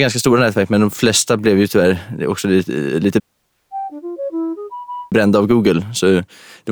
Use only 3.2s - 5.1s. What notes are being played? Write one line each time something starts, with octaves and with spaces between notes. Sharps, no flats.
G5
D4
F4
C#5
E4
G#4
B5
B5